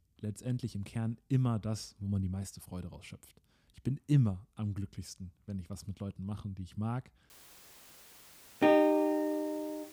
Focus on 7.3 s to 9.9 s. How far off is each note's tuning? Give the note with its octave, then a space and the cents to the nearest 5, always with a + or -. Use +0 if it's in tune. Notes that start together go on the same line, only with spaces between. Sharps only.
D#4 -25 G4 +0